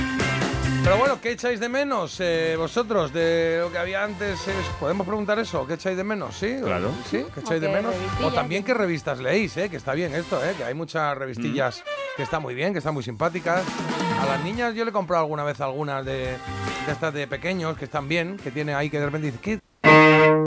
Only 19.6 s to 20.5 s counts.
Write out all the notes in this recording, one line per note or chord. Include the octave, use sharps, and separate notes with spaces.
D#3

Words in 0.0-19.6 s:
Pero bueno, ¿qué echáis de menos eh, vosotros de lo que había antes? ¿Podemos preguntar eso? ¿Qué echáis de menos? ¿Sí? Claro. ¿Sí? ¿Qué echáis de menos? O también qué revistas leéis, ¿eh? Que está bien esto, ¿eh? Que hay muchas revistillas que están muy bien, que están muy simpáticas. A las niñas yo le he comprado alguna vez algunas de, de estas de pequeños que están bien, que tiene ahí que de repente dice, ¿qué,